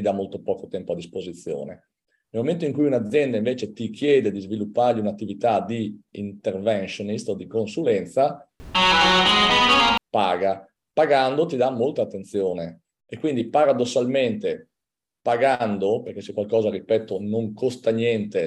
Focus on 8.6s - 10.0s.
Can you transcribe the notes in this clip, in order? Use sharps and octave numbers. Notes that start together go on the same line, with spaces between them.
F#3
E3
F#3
G#3
B3
C#4
A#3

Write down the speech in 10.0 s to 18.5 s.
paga. Pagando ti dà molta attenzione e quindi paradossalmente pagando, perché se qualcosa, ripeto, non costa niente